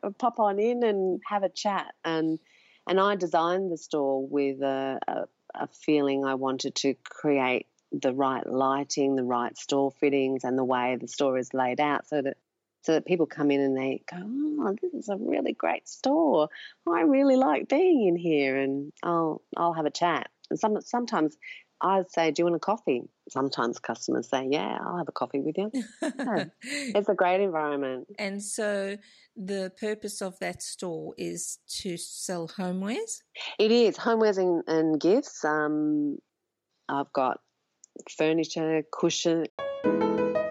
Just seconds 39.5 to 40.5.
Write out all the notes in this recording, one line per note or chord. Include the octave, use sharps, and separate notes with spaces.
C#5
E3 G#3 B3 D#4 B4
A4
B4
D#5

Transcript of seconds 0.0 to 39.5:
pop on in and have a chat. And and I designed the store with a, a, a feeling I wanted to create the right lighting, the right store fittings, and the way the store is laid out, so that so that people come in and they go, "Oh, this is a really great store. I really like being in here," and I'll I'll have a chat. And some sometimes I'd say, Do you want a coffee? Sometimes customers say, Yeah, I'll have a coffee with you. yeah. It's a great environment. And so the purpose of that store is to sell homewares? It is homewares and, and gifts. Um, I've got furniture, cushion.